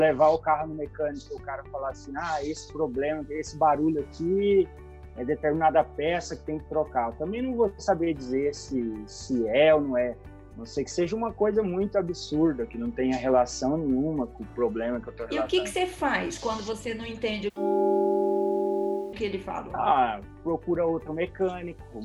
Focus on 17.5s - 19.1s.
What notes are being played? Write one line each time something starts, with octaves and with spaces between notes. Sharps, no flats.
G#3 D4 F4 G4 D5 G#5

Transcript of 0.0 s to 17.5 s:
levar o carro no mecânico e o cara falar assim, ah, esse problema, esse barulho aqui é determinada peça que tem que trocar. Eu também não vou saber dizer se, se é ou não é. Não sei que seja uma coisa muito absurda, que não tenha relação nenhuma com o problema que eu estou E o que, que você faz quando você não entende o